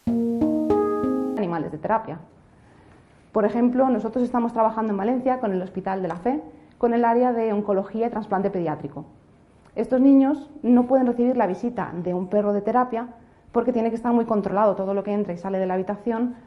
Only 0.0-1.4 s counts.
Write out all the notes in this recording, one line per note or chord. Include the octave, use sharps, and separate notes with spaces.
A#3
D#4
G#4
C4